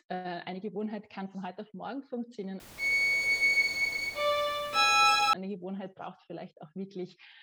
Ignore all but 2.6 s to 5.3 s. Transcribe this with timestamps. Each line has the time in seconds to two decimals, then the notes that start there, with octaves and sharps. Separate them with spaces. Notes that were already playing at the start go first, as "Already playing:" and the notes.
2.80 C#7
4.16 D5
4.74 G#5 E6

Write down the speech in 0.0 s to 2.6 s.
Äh, eine Gewohnheit kann von heute auf morgen funktionieren.